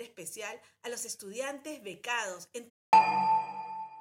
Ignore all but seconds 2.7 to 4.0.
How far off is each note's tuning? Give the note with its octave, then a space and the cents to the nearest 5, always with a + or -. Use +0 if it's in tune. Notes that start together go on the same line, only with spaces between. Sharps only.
A5 +0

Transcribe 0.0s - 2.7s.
especial a los estudiantes becados en